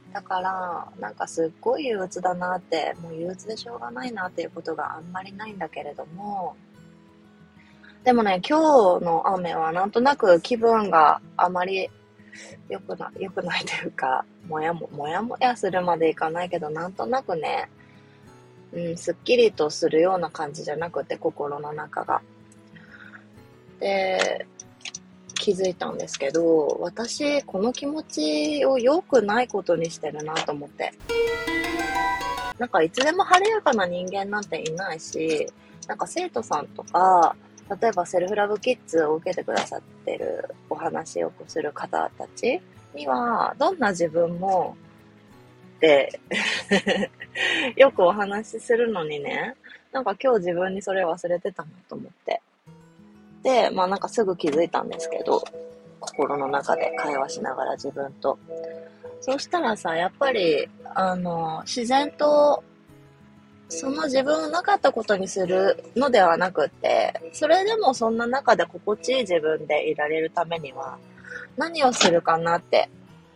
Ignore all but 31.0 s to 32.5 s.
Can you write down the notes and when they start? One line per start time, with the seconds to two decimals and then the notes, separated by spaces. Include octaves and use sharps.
31.09 A#4
31.27 E5
31.47 E4
31.64 F4
31.79 G5
31.95 B5
32.21 C#5
32.37 F#5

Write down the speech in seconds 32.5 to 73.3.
なんかいつでも晴れやかな人間なんていないし、なんか生徒さんとか、例えばセルフラブキッズを受けてくださってるお話をする方たちには、どんな自分も、ってよくお話しするのにね、なんか今日自分にそれ忘れてたなと思って。で、まあなんかすぐ気づいたんですけど、心の中で会話しながら自分と。そうしたらさ、やっぱり、あの、自然と、その自分をなかったことにするのではなくて、それでもそんな中で心地いい自分でいられるためには、何をするかなって